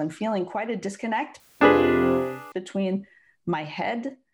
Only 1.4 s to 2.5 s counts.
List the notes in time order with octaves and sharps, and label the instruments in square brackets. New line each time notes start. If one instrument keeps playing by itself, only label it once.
[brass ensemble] F2 C4 F4 [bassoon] C3 [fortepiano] D4 G#4 B4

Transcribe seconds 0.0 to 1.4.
and feeling quite a disconnect